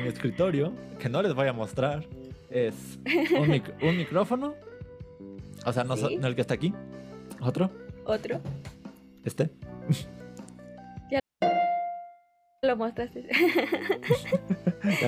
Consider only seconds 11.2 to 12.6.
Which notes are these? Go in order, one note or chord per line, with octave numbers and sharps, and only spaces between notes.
F5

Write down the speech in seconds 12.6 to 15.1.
lo mostraste. Ya